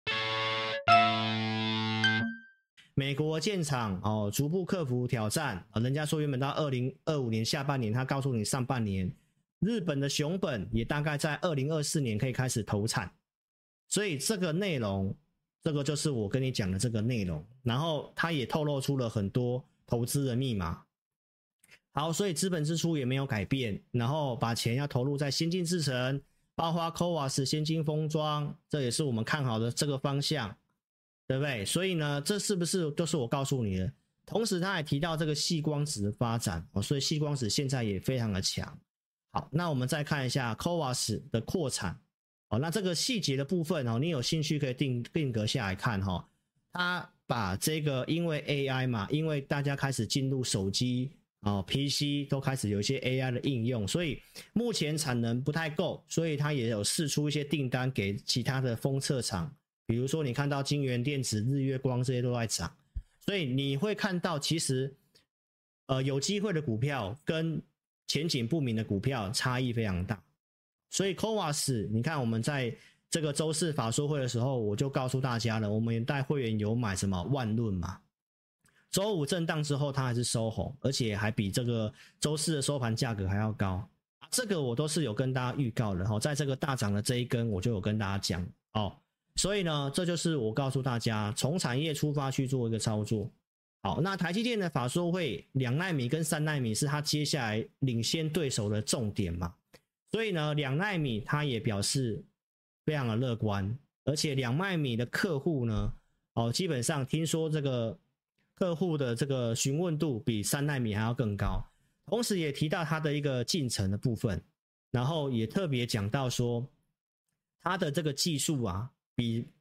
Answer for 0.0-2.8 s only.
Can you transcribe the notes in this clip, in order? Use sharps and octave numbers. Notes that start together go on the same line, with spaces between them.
A4 C#5
A2 F5 E6 E7
G6